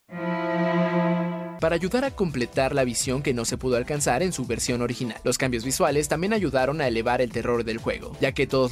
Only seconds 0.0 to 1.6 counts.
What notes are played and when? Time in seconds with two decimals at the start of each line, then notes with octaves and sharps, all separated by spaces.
0.11 F3 E4